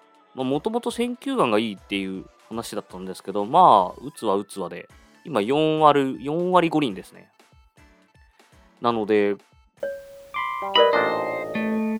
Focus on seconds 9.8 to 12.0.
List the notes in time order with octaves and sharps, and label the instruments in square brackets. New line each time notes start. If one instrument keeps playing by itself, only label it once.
[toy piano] C#5
[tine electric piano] B5 C6 D6
[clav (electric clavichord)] G3
[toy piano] G4 A#4 D5 [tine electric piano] B4 D#5 [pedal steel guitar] B5
[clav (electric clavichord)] A1 A#2 D4 [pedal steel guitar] C5 [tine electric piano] D#5
[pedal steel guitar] A3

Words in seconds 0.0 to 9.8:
あ、もともと選球眼がいいっていう話だったんですけど、まあ、打つは打つわで、今4割、4割5厘ですね。なので、